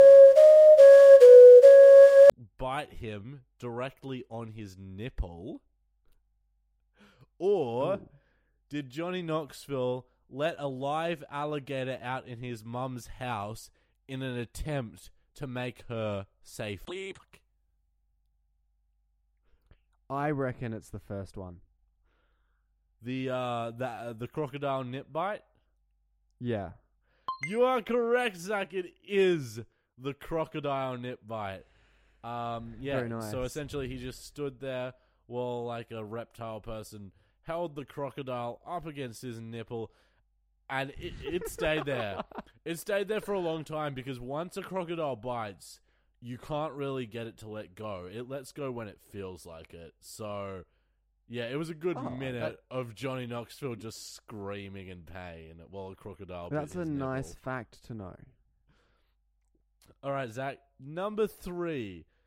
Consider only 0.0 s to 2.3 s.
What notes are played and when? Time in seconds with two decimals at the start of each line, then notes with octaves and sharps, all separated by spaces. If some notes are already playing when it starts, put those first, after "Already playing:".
Already playing: C#5
0.36 D#5
0.78 C#5
1.21 B4
1.62 C#5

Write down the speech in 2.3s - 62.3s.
bite him directly on his nipple? Or Ooh. did Johnny Knoxville let a live alligator out in his mum's house in an attempt to make her safe? fuck? I reckon it's the first one. The uh the the crocodile nip bite? Yeah. You are correct, Zac. It is the crocodile nip bite. Um, yeah. Nice. So essentially, he just stood there while like a reptile person held the crocodile up against his nipple, and it, it stayed there. it stayed there for a long time because once a crocodile bites, you can't really get it to let go. It lets go when it feels like it. So. Yeah, it was a good Oh, minute that- of Johnny Knoxville just screaming in pain while a crocodile. That's a his nice fact to know. All right, Zac. Number three.